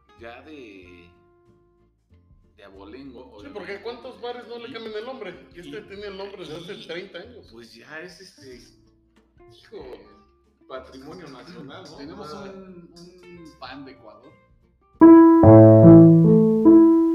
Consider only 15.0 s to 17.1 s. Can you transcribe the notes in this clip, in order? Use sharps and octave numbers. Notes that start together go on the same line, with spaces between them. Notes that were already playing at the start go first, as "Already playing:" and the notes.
E4
A2
E3
A3
E4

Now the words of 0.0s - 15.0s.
ya de de abolengo. Sí, porque ¿cuántos bares no le cambian el nombre? Y este Y- tenía el nombre desde hace 30 años. Pues ya es este, hijo, patrimonio nacional, ¿no? Tenemos Ah, un, un fan de Ecuador.